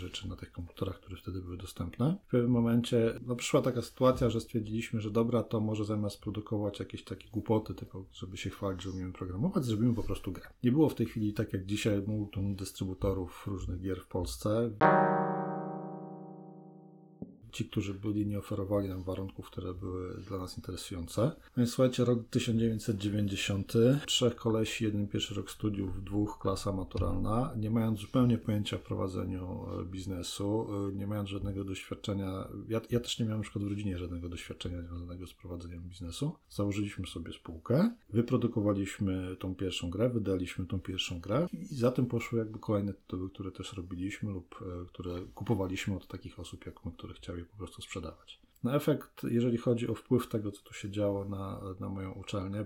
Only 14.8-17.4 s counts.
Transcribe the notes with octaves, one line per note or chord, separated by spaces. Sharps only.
D#3 F#3 G3